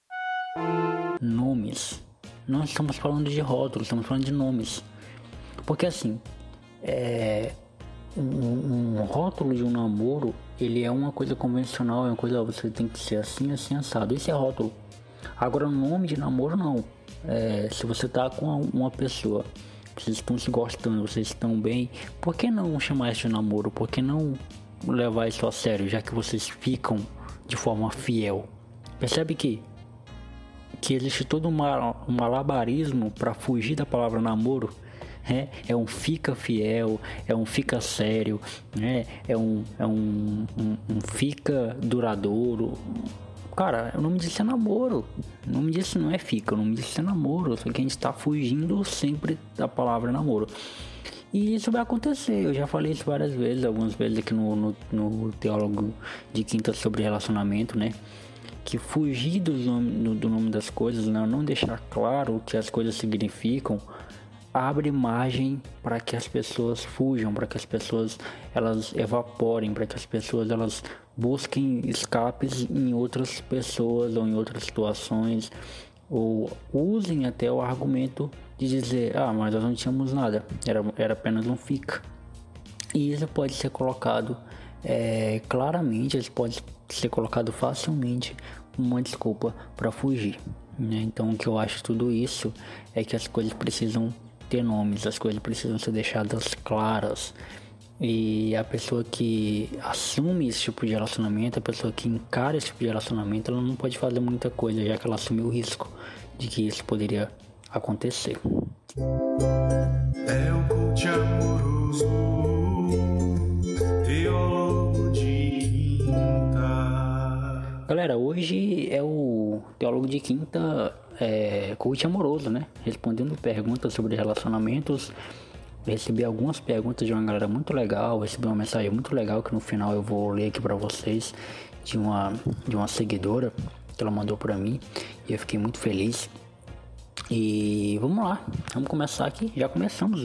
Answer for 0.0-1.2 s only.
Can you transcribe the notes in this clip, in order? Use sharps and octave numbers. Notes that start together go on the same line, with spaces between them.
F#5
E3 F4 A4